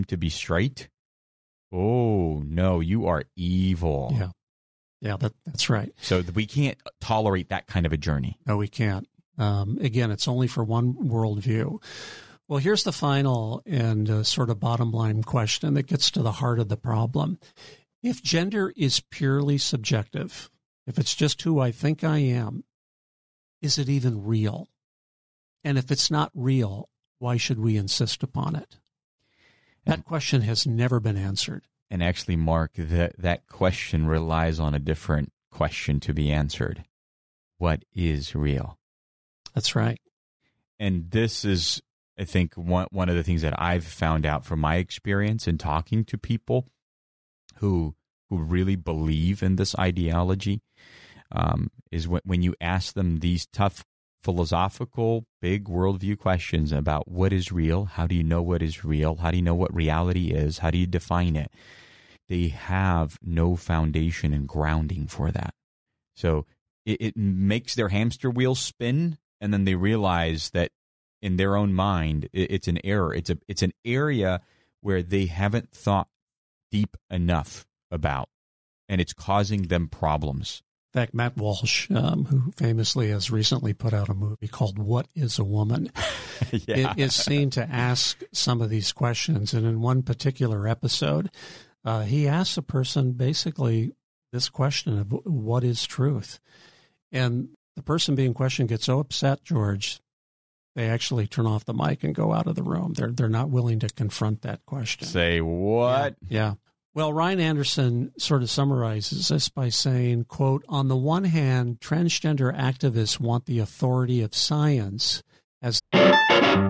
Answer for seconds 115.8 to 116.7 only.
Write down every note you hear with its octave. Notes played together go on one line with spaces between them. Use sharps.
F#3 G3 C4 F4 A4 D5
A5
F4 A#4 B4 C#5 F5
C#4 D#4 F#4 G4 F5
G2